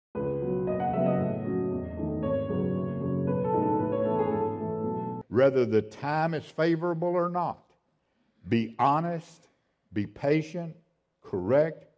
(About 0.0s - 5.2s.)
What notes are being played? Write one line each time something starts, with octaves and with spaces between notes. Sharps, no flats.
C#2 B4
B2 F#3
F#1 D#5
F#5
F#2 C#3 G#3 B3 E5
D#5
A2
F#3 C#4
E2
D#3 A3
G#1 C#5
F#2 C#3 G#3 B3
F#1
F#2 C#3
B1 B4
A4
A2 G#3 D#4
A4
A2 B4
C#5
E3 B3 E4 A4
G#4
G#2 A4
E3 A3
B1